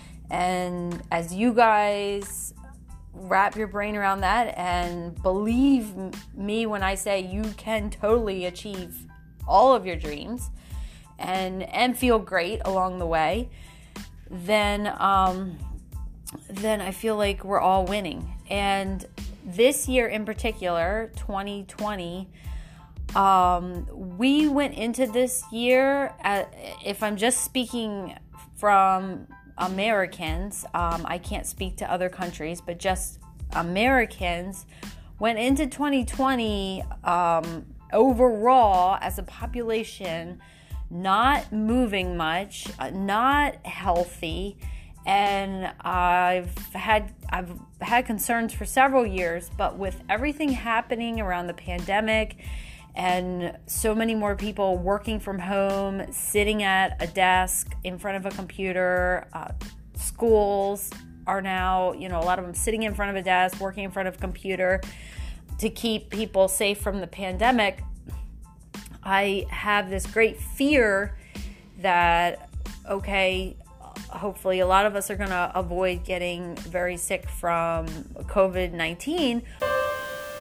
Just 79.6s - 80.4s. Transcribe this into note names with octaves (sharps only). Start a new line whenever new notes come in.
C5 D5